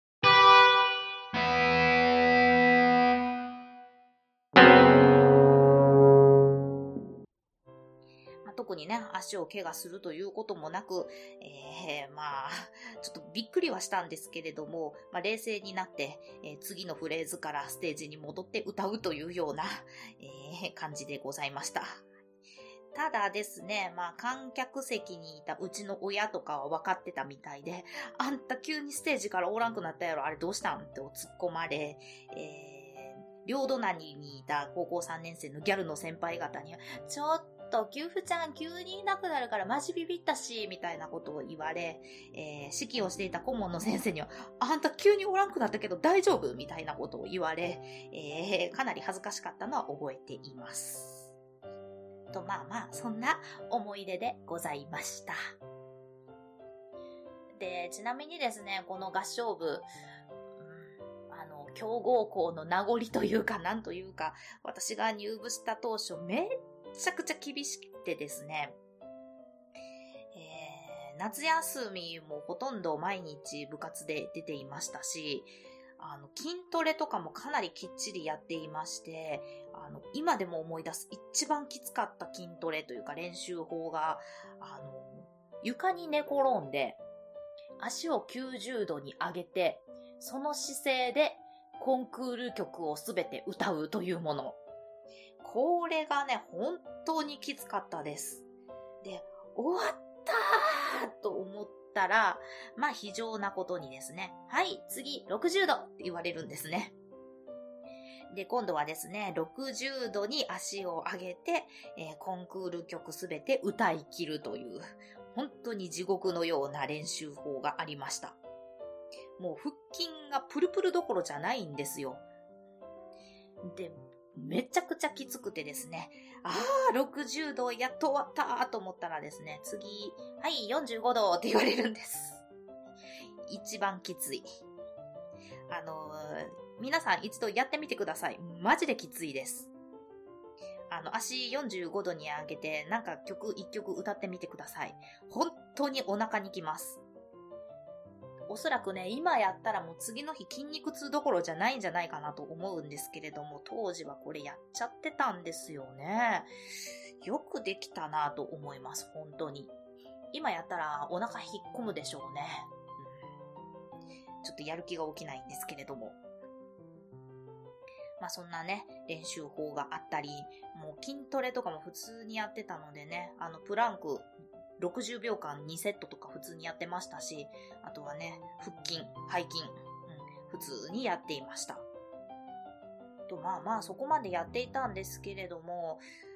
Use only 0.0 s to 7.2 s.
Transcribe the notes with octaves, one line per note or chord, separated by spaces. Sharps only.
G4 B4 D6
B3 E4
F#2 C#3 B3 C4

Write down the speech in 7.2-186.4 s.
特にね、足を怪我するということもなく、えー、まあ、ちょっとびっくりはしたんですけれども、まあ、冷静になって、えー、次のフレーズからステージに戻って歌うというような、えー、感じでございました。ただですね、まあ観客席にいたうちの親とかは分かってたみたいで、あんた急にステージからおらんくなったやろ、あれどうしたんって突っ込まれ、えー、両隣にいた高校3年生のギャルの先輩方には、ちょっとっと、給付ちゃん急にいなくなるからマジビビったし、みたいなことを言われ、えー、指揮をしていた顧問の先生には、あんた急におらんくなったけど大丈夫？みたいなことを言われ、えー、かなり恥ずかしかったのは覚えています。と、まあまあ、そんな思い出でございました。で、ちなみにですね、この合唱部、あの、強豪校の名残というか、なんというか、私が入部した当初、めっちゃくちゃ厳しくてですね、えー、夏休みもほとんど毎日部活で出ていましたし、あの、筋トレとかもかなりきっちりやっていまして、あの、今でも思い出す一番きつかった筋トレというか練習法が、あの、床に寝転んで、足を90度に上げて、その姿勢でコンクール曲をすべて歌うというもの。これがね、本当にきつかったです。で、終わったーと思ったら、まあ非常なことにですね、はい、次、60度って言われるんですね。で、今度はですね、60度に足を上げて、えー、コンクール曲すべて歌い切るという、本当に地獄のような練習法がありました。もう腹筋がプルプルどころじゃないんですよ。で、めちゃくちゃきつくてですね、あー、60度やっと終わったと思ったらですね、次、はい、45度って言われるんです。一番きつい。あのー、皆さん一度やってみてください。マジできついです。あの、足45度に上げて、なんか曲一曲歌ってみてください。本当にお腹にきます。おそらくね、今やったらもう次の日筋肉痛どころじゃないんじゃないかなと思うんですけれども、当時はこれやっちゃってたんですよね。よくできたなと思います、本当に。今やったらお腹引っ込むでしょうね。うん、ちょっとやる気が起きないんですけれども。まあそんなね、練習法があったり、もう筋トレとかも普通にやってたのでね、あのプランク 60秒間2セットとか普通にやってましたし、あとはね、腹筋、背筋、うん、普通にやっていました。と、まあまあそこまでやっていたんですけれども、